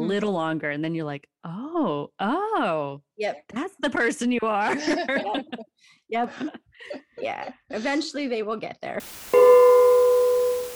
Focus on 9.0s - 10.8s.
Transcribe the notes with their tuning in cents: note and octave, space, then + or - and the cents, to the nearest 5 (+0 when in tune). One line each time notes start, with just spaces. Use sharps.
G#4 +0 B4 +0 C6 -45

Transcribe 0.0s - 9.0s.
a little longer. And then you're like, oh, oh, yep. That's the person you are. yep. yep. Yeah. Eventually they will get there.